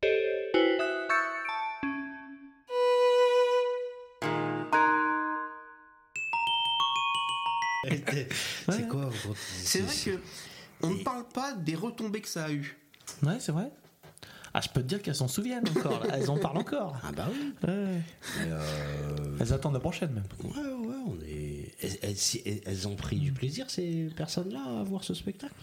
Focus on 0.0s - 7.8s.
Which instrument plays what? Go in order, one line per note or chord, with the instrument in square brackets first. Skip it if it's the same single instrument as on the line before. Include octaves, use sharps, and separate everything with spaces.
[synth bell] G4 A4 C5 C#5 D#5
E4 F#4 B4 C5 G5 G#5
E5 D#6 F#6
E5 C#6 E6 G6 A6 C#7
A5 D7
C#4
[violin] B4
[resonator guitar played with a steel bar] A#2 D#3 G#3
[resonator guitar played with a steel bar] D#4 A#4 [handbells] A#5 [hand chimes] C6 F#6 G#6
[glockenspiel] E7
A#5
G7
G7
C#6
D#7
F#7
F#7
A#5
B6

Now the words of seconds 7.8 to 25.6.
c'est quoi C'est vrai que on ne parle pas des retombées que ça a eu. Ouais, c'est vrai. Ah, je peux te dire qu'elles s'en souviennent encore. là. Elles en parlent encore. Ah, bah oui. Ouais. Euh, Elles attendent la prochaine même. Ouais, ouais, on est. Elles, ont pris du plaisir, ces personnes-là, à voir ce spectacle?